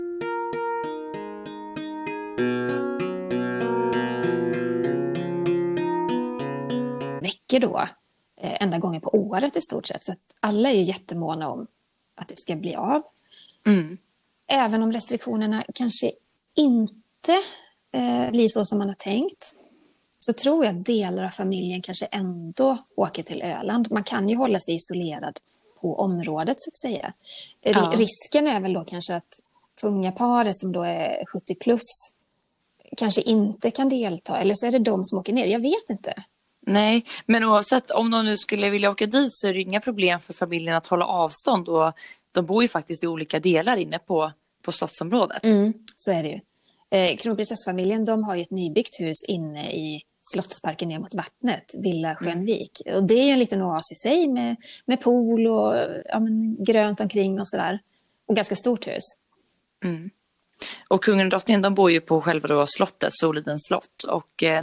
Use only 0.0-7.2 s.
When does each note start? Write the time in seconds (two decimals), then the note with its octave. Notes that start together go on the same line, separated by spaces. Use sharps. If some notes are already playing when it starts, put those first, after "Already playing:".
Already playing: F4
0.21 A#4
0.53 A#4
0.84 D#4
1.14 G#3
1.46 D#4
1.76 D#4
2.07 G#4
2.38 B2
2.69 C#4
3.00 F#3
3.31 B2
3.61 A#3
3.93 B2
4.23 F3
4.53 F3
4.84 C#3
5.15 F3
5.46 F3
5.77 D#4
6.09 B3
6.39 C#3
6.70 B3
7.01 C#3